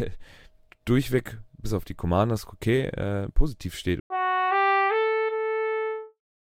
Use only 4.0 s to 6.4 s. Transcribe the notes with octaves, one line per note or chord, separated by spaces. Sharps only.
F#4
G4
A4
A4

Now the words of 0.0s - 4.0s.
durchweg, bis auf die Commanders, okay, äh, positiv steht.